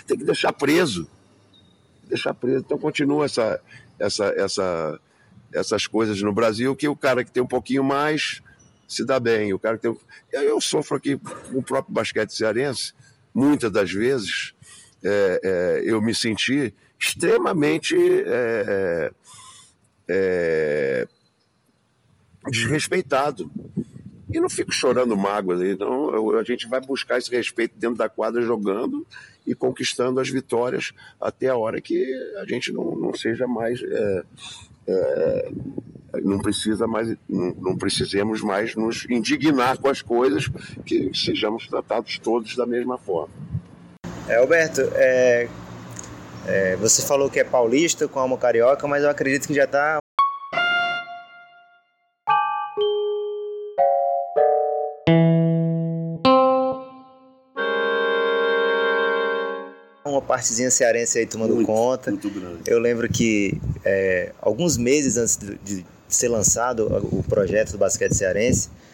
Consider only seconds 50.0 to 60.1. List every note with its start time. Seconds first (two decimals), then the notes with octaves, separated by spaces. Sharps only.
50.19 C#6
50.53 F5
52.27 G#5 A5 D6 G6 D#7 F#7
52.77 G#4 G7
53.78 C#5 F5 G5
54.36 A4 A#4 D5 D#5 F#5
55.07 E3
56.25 C4
57.57 G3 G#3 C#4 A#4 C5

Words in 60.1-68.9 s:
uma partezinha cearense aí tomando muito, conta. Muito grande. Eu lembro que é, alguns meses antes de, ser lançado o projeto do basquete cearense,